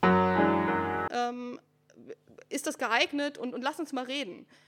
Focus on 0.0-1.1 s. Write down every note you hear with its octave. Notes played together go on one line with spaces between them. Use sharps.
F#2 F#3
E3 G#3 D4
F#2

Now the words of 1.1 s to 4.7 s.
Ähm, ist das geeignet? Und, und lass uns mal reden.